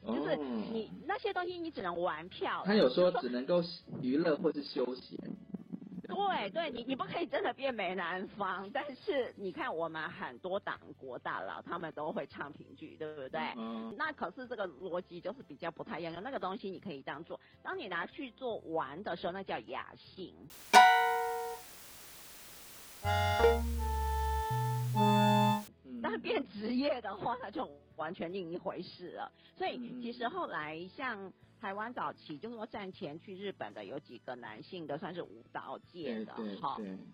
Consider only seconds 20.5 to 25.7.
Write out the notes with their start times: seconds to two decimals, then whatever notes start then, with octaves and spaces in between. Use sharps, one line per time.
20.74 A#4 F#5 B5
23.04 F#2 G#3 F5
23.39 C#2 A#3 A#4
23.77 A4
24.50 B2
24.96 G#3 A5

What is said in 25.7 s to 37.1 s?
嗯但变职业的话，那就完全另一回事了。所以嗯其实后来像台湾早期，就是说战前去日本的有几个男性的，算是舞蹈界的哈。